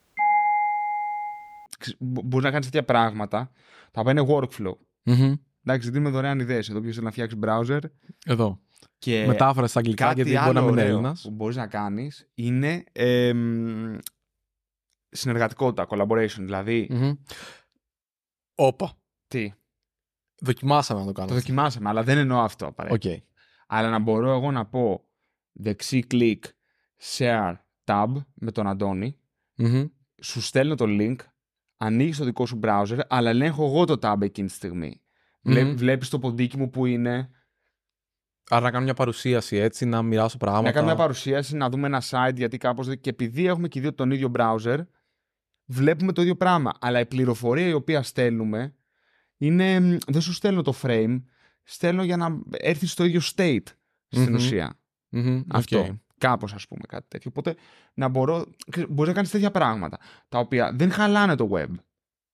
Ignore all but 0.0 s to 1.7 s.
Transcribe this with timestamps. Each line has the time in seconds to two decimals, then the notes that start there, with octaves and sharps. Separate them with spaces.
0.17 G#5 C7